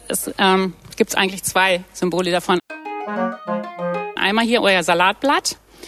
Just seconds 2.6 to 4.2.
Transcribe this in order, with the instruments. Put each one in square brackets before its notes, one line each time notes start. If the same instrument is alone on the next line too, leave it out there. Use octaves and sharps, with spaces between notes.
[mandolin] D#4
G#4
F#5
[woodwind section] G#3
[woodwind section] F#3 A#3 [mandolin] F#5
[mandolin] D#5
[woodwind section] F3 G#3 [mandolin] F4
[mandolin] F4
[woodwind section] F3 [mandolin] D#5
[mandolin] G#4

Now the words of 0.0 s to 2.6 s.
Es ähm, gibt eigentlich zwei Symbole davon.